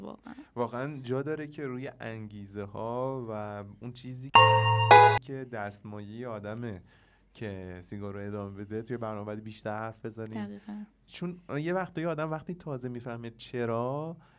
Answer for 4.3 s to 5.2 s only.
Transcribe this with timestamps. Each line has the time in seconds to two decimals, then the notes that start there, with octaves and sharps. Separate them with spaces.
4.35 A2 C5 A#5 A#6
4.91 G#4 B4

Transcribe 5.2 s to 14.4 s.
که دستمایه آدمه که سیگار رو ادامه بده توی برنامه بیشتر حرف بزنیم. دقیقا. چون یه وقتی آدم وقتی تازه می‌فهمه چرا